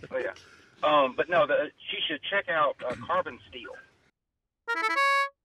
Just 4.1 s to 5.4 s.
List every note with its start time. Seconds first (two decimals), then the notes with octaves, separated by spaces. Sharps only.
4.68 A#4
4.75 E4
4.82 A4
4.89 E4
4.96 C#5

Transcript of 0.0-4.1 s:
oh, yeah. Um, but no, the, she should check out uh, carbon steel.